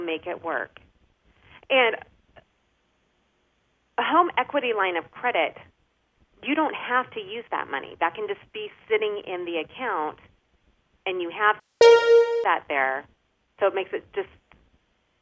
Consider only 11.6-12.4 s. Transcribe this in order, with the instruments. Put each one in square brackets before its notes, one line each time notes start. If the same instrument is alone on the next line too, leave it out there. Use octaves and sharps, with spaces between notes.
[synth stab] A#4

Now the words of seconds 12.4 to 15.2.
that there. So it makes it just